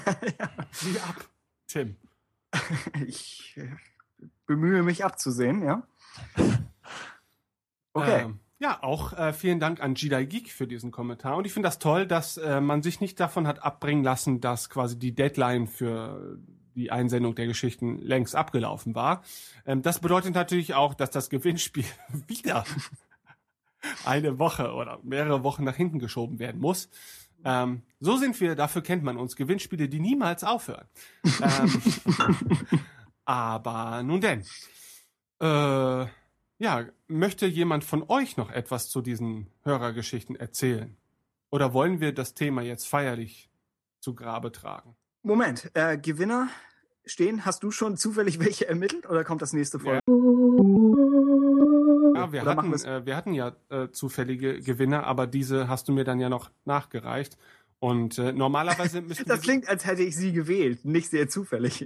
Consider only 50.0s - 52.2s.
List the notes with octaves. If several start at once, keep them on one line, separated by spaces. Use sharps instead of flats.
B3
G3
A3
C#4
D4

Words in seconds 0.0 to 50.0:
Wie ab, Tim. Ich äh, bemühe mich abzusehen, ja. Okay. Ähm, ja, auch äh, vielen Dank an Jedi Geek für diesen Kommentar. Und ich finde das toll, dass äh, man sich nicht davon hat abbringen lassen, dass quasi die Deadline für die Einsendung der Geschichten längst abgelaufen war. Ähm, das bedeutet natürlich auch, dass das Gewinnspiel wieder eine Woche oder mehrere Wochen nach hinten geschoben werden muss. Ähm, so sind wir, dafür kennt man uns, Gewinnspiele, die niemals aufhören. ähm, aber nun denn. Äh, ja, möchte jemand von euch noch etwas zu diesen Hörergeschichten erzählen? Oder wollen wir das Thema jetzt feierlich zu Grabe tragen? Moment, äh, Gewinner stehen. Hast du schon zufällig welche ermittelt oder kommt das nächste Folge?